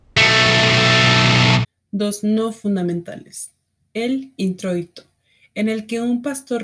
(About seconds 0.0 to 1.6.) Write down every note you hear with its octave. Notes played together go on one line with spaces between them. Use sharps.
B1 A3